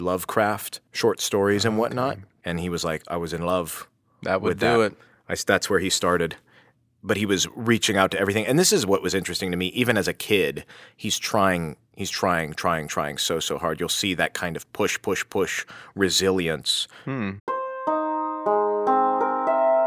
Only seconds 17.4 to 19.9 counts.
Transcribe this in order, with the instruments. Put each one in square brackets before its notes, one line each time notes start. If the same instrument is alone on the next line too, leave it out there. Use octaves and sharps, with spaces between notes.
[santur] C5
D#4
G#3
C4
A#4
E5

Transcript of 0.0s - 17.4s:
Lovecraft, short stories and whatnot. And he was like, I was in love That would with do that. it. I that's where he started. But he was reaching out to everything, and this is what was interesting to me. Even as a kid, he's trying, he's trying, trying, trying so so hard. You'll see that kind of push, push, push resilience,